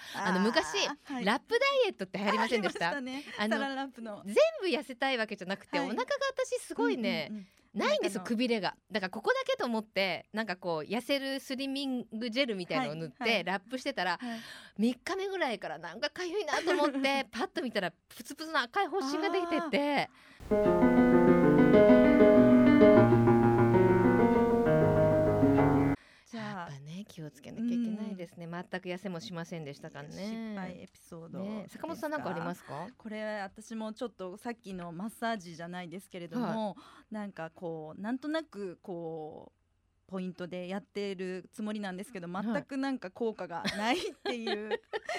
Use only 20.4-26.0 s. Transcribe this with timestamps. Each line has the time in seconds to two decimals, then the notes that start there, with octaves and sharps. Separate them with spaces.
20.51 G#3
20.65 F3
20.82 B3
20.97 B3
21.12 F3
21.27 F3
21.43 D3
21.58 B3
21.73 G#3
21.89 B3
22.04 D4
22.20 G#3
22.35 B2
22.51 B2
22.66 D4
22.81 G#3
22.97 A#2
23.12 A#2
23.27 A#2
23.43 A#2
23.58 A#2
23.74 F#3
23.89 F#3
24.04 B3
24.19 A#3
24.35 A#3
24.50 A#3
24.66 D#3
24.81 G#2
24.96 D#3
25.12 D#3
25.26 G#2
25.42 C#3
25.58 D2
25.73 C#3